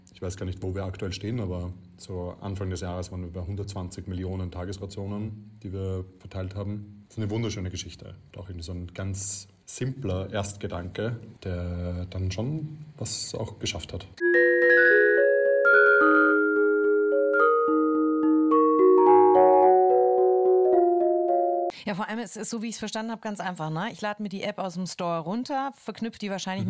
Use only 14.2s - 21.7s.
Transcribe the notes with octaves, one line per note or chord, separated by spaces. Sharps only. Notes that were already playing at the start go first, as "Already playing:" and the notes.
Already playing: F4 G#6
B4 A#6
B4 A#6
G#6
F#6
G#6
G#4
C#5
C#5
F6
G#4 F#6
F6
D#4 D#6
F6
G#4
G#4
G#4
C#5
F6
A#4 D#6
D#4
D#4
D#4
A#4 C#6
F#4
A#5
F#4 G#5
C#5 F#5
G#5
F#4 F#5
B4
F#4
F#4
D#5
F4 F5
F4 D#5
C#5 F5